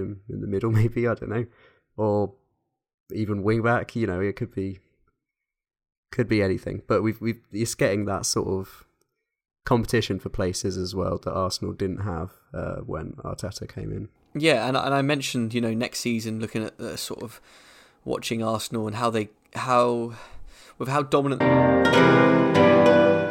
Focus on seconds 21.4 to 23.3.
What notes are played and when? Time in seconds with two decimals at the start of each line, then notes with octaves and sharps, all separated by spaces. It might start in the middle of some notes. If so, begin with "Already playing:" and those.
Already playing: F2 C3 D#3 G3 A#3 G4
21.85 A#4
21.93 C3 E3 G#3 C4 B4
22.55 G2 E3 G3 B3 D4
22.86 B4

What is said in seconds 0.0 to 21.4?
him in the middle, maybe, I don't know. Or even wing back, you know, it could be could be anything. But we've we've it's getting that sort of competition for places as well that Arsenal didn't have uh, when Arteta came in. Yeah, and and I mentioned you know next season looking at the sort of watching Arsenal and how they how with how dominant